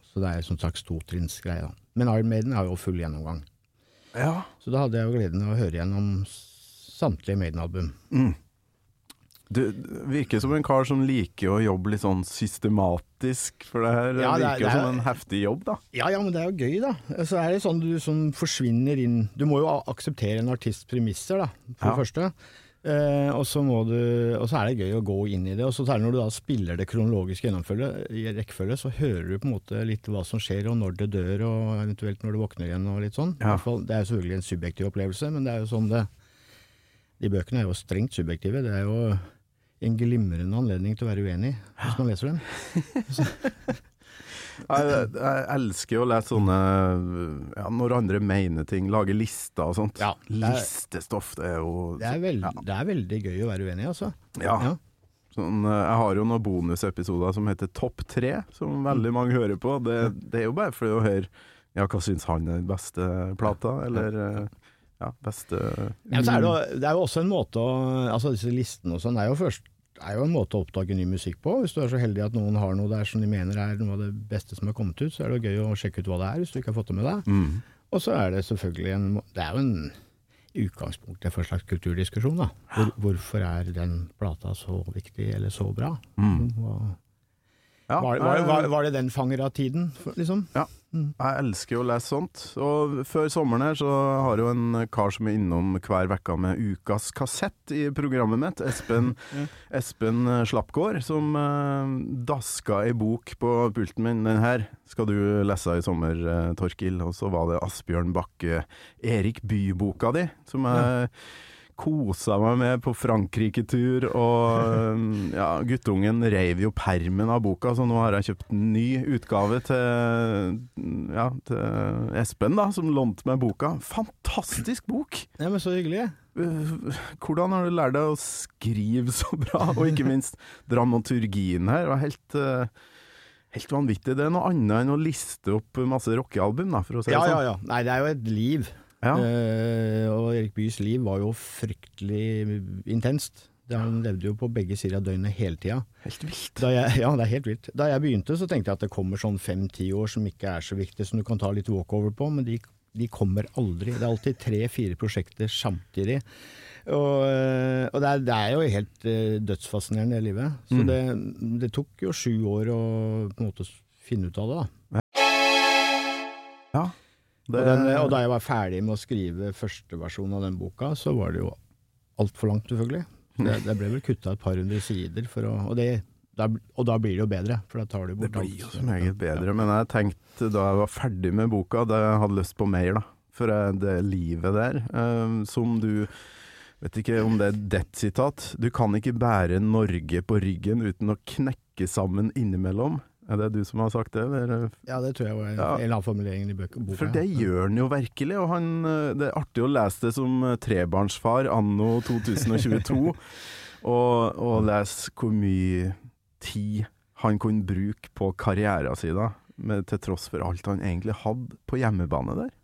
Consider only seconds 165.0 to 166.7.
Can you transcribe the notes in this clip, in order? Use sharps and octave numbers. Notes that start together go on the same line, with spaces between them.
C#4 F4 A4 E5 G#5